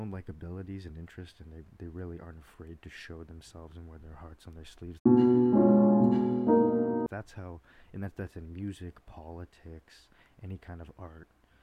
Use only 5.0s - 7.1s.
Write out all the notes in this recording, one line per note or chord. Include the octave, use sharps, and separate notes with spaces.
B2
G#3 C#4 F4
B2
A#3 D#4 A#4